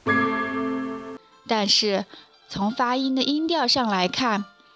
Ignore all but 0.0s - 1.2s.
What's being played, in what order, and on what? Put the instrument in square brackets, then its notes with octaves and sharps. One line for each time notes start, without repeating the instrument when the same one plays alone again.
[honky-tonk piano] C3 A3 D6 G#6 C7